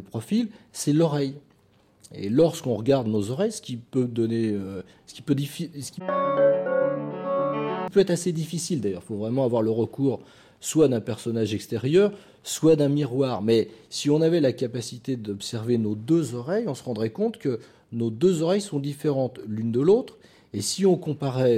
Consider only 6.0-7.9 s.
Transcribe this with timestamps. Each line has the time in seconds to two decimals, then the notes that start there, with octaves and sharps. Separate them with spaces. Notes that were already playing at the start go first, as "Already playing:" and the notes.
Already playing: F#3
6.09 C#4 D5
6.22 D3
6.37 A3 C#5
6.52 F#3
6.66 C#4 C5
6.80 D3
6.96 A3
7.10 F#3
7.24 C#4
7.38 D3
7.53 A3
7.67 F#3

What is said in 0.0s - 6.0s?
profil, c'est l'oreille. Et lorsqu'on regarde nos oreilles, ce qui peut donner, euh, ce qui